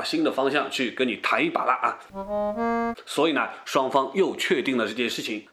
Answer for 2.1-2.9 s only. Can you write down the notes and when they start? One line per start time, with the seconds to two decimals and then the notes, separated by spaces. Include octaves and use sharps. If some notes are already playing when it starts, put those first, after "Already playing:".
2.11 G3
2.26 G#3
2.55 A#3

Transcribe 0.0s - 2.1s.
新的方向去跟你谈一把了啊。